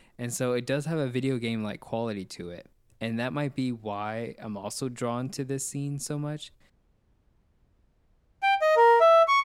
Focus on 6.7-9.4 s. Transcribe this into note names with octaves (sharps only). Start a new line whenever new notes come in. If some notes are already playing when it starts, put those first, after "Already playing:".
G5
D#5
A#4
E5
C#6